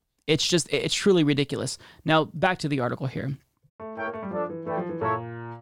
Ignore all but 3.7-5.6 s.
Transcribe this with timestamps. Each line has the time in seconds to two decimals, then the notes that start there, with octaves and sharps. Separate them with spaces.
3.80 A3
3.96 A3 E4 A#4 C#5 G5
4.06 A#3
4.14 A3
4.23 G3
4.31 F3 D4 A4 D5
4.50 E3
4.66 E3 A3 E4 A4 D5 G5
4.77 F3
4.89 E3
5.01 A#2 E4 A4 C#5